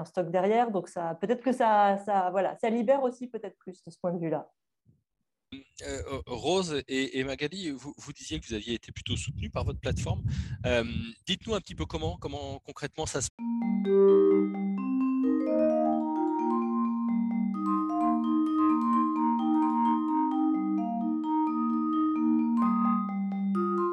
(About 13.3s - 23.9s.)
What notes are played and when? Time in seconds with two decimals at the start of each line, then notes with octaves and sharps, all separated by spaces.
13.39 A#3
13.62 G3
13.85 G3 G4
14.08 D#4
14.31 G3
14.55 G3
14.78 C4
15.01 C4
15.23 D#4 A#4
15.40 C5
15.46 A#3 D#5
15.59 D#5
15.70 D#4 F5
15.85 G5
15.93 D#4
16.00 A#5
16.16 F4 G5
16.27 A#5
16.39 A#3 G5
16.50 C6
16.62 A#3
16.85 A#3
17.09 G3
17.31 G3
17.54 D#4 D#6
17.66 C6
17.77 D#4
17.89 F5
18.01 A#3 C6
18.24 D#4
18.46 D#4 D#6
18.58 C6
18.69 A#3 C6
18.81 C6
18.93 D#4 C6
19.16 A#3 A#5
19.39 D#4 G5
19.54 A#5
19.62 A#3 C6
19.70 A#5
19.85 D#4 C6
20.08 C4 A#5
20.31 D#4 G5
20.55 G3
20.78 A#3 F5
21.01 D#4
21.24 D#4 A#5
21.47 A#3 D#6
21.70 D#4 D#6
21.93 D#4
22.16 A#3
22.39 A#3
22.57 C6
22.62 G3 D#6
22.85 G3
23.09 G3
23.32 G3
23.55 F4 D#6
23.77 F4 C6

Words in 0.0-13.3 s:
stock derrière, donc ça, peut-être que ça, ça, voilà, ça libère aussi peut-être plus de ce point de vue-là. Euh, euh, Rose et, Magali, vous, disiez que vous aviez été plutôt soutenu par votre plateforme. Euh, dites-nous un petit peu comment, comment concrètement ça se